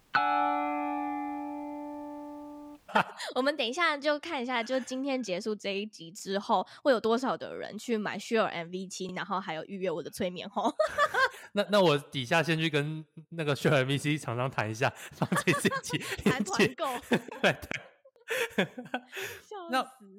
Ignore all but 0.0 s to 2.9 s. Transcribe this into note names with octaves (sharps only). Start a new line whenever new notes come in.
D4 F#5 G#5 E6 F#6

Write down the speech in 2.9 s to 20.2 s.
我们等一下就看一下，就今天结束这一集之后，会有多少的人去买 Share MV 七然后还有预约我的催眠齁。那那我底下先去跟那个 Share MV 七厂商谈一下，放这这一集谈团购。对对。那